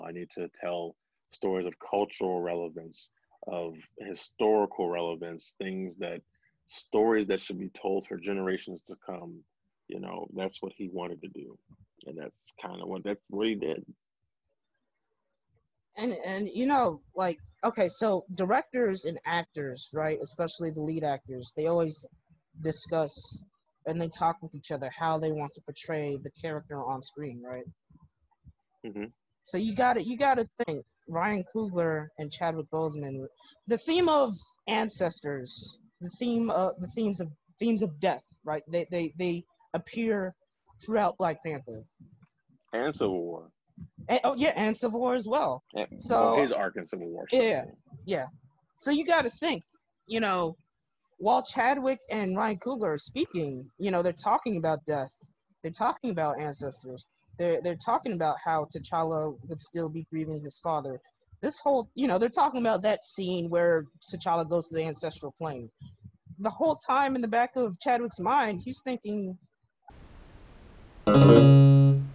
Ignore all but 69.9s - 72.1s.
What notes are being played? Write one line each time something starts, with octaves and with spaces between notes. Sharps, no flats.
G#2
C#3
G2
A#2
C#3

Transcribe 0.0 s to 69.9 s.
I need to tell stories of cultural relevance, of historical relevance, things that stories that should be told for generations to come. You know, that's what he wanted to do. And that's kind of what that's what he did. And and you know, like okay, so directors and actors, right, especially the lead actors, they always discuss and they talk with each other how they want to portray the character on screen, right? hmm So you got to you got to think Ryan Coogler and Chadwick Boseman. The theme of ancestors, the theme of the themes of themes of death, right? They they they appear throughout Black Panther. And Civil War. And, oh yeah, and Civil War as well. And, So- well, his arc in Civil War. Yeah. Yeah. So you got to think, you know, while Chadwick and Ryan Coogler are speaking, you know, they're talking about death. They're talking about ancestors. They're they're talking about how T'Challa would still be grieving his father. This whole, you know, they're talking about that scene where T'Challa goes to the ancestral plane. The whole time in the back of Chadwick's mind, he's thinking,